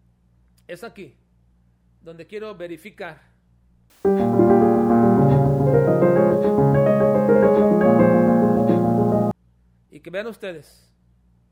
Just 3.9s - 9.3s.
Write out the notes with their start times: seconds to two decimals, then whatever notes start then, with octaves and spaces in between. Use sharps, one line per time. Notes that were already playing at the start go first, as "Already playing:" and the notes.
4.05 G3 G4
4.19 A#2
4.33 G3
4.39 F4
4.47 A#2 G4
4.61 A#2 G#4
4.76 A#2
4.90 A#2
5.03 G3
5.17 C#3
5.31 C#3
5.46 C#3
5.60 C#3
5.67 C5
5.73 C#3 A#4
5.87 F3 D#5
6.02 F3 C5
6.16 G#3 C#5
6.30 G#3 C#5
6.44 G#3
6.58 C#3
6.73 C#3 C#5
6.86 G#3 D#5
7.00 G#3 C#5
7.14 G#3 C5
7.29 G#3 A#4
7.35 C5
7.42 G#3 C#5
7.57 G#3 D#5
7.71 F3
7.81 A#2 C#5
7.99 F3 C5
8.13 A#2
8.27 A#2
8.42 G#3
8.55 A#2 C#5
8.69 F3
8.84 A#2
8.98 G#3
9.12 G#3 D#5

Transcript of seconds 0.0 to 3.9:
es aquí donde quiero verificar